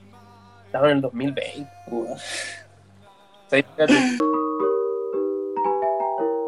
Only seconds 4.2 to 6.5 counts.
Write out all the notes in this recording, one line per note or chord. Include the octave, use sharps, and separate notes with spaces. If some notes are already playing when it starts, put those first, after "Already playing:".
Already playing: D#4 A#4 C#5 C#6 E6
B5 D#6
G4 A#4 C#5 B5 D#6
D#4 G4 B4
A#5
G4 B4 G#5 B5
E5 G#5
G5 A#5
E4 A#4 C#5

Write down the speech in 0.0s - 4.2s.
Estaba en el 2020. Ua. O sea, fíjate,